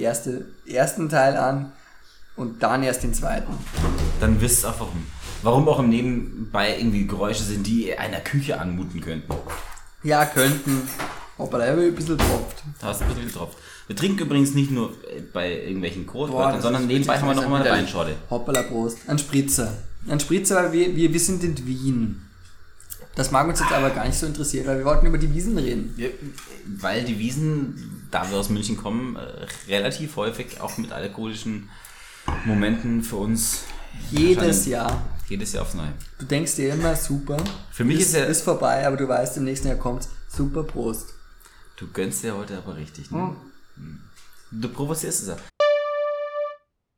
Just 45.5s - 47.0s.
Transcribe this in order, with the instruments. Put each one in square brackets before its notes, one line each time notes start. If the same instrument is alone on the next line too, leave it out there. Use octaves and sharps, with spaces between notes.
[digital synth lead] D5